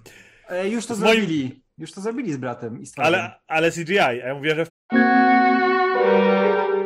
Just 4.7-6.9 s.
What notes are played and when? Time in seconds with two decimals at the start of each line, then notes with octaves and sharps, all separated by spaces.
4.92 A#3 C4 F#4 G#6
5.95 G3 A#4 B4
6.44 G#4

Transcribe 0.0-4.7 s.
E, już to zrobili. Moim... Już to zrobili z bratem i z ale, ale CGI, a ja mówię, że w